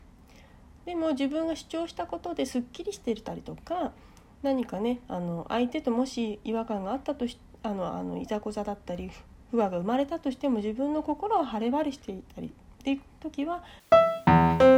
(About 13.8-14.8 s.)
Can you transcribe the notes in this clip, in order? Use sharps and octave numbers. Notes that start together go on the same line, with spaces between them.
E5
E2
C4